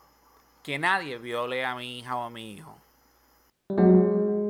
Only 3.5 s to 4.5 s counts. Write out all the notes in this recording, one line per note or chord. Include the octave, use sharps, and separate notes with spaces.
G3
F#3 G#3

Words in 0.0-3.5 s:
que nadie viole a mi hija o a mi hijo.